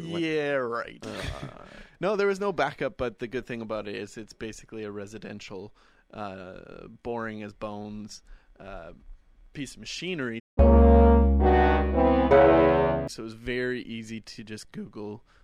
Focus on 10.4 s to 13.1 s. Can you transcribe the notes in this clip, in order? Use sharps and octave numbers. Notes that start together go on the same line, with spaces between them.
C#2 A#3 C#4
G2 D#3 F#4
E3 B3 C4
E2 C#3 E4 F#5